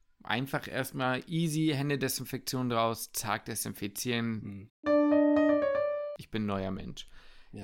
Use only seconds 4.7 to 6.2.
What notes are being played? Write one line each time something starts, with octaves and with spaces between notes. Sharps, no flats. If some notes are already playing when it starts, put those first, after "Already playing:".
D4 D5
D#5
D#5
D5
C#5
D5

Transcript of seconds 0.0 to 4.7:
Einfach erstmal easy Händedesinfektion draus, zack, desinfizieren.